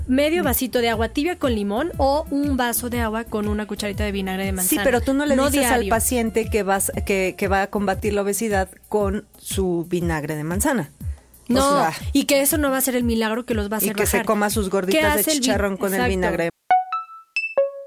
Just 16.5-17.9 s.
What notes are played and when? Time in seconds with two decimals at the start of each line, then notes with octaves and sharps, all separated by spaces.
16.71 F#5
16.92 E6
17.36 E7
17.58 C#5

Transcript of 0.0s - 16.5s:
Medio vasito de agua tibia con limón o un vaso de agua con una cucharita de vinagre de Sí, manzana. pero tú no le dices al paciente que vas que, que va a combatir la obesidad con su vinagre de manzana. No, O sea, y que eso no va a ser el milagro que los va a y hacer que se coma sus ¿Qué gorditas de chicharrón con el vinagre de